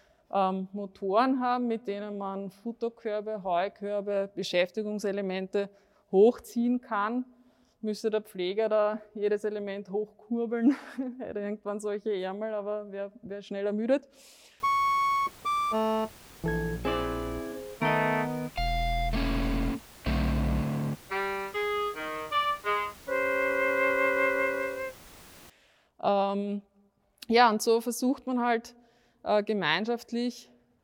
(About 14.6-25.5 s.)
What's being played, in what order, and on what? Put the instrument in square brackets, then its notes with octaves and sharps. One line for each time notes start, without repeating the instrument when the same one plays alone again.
[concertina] C#6
D6
A3
[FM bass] A#1 [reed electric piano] E3 A4 G#6
[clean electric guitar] C4 E4 D5 [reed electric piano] G#4 C5
[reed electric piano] D#3 [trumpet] A3 [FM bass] B3 [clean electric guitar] A#4 D#5
[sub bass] E1 [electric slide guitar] F5
[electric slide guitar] A3 A#3 C#4
[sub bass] B1 [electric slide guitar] D3 A3 C4
[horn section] G3
G#4
D#3
D5
G#3
[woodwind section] C#4 G4 B4 C5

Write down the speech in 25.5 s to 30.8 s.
Ähm, ja, und so versucht man halt äh, gemeinschaftlich